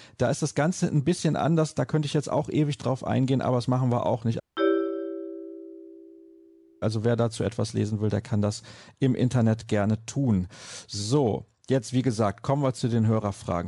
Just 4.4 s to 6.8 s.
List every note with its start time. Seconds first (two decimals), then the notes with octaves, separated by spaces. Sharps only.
4.57 E4 G4 C#5 D5